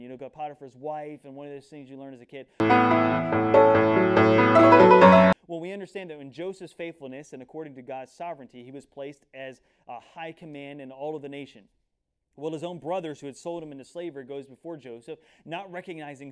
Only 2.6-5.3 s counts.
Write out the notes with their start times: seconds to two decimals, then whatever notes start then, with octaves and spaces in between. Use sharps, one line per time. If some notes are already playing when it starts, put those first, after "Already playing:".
Already playing: A2 E3
2.69 B3 F#5
2.91 E4
3.12 E3
3.32 A2
3.54 C#4 A4
3.75 A2
3.96 F#3
4.17 A2
4.38 B3
4.55 E5
4.59 E4 C#5
4.72 B4
4.80 F#3 A4
4.91 B4
5.01 F#2 C#5
5.12 E5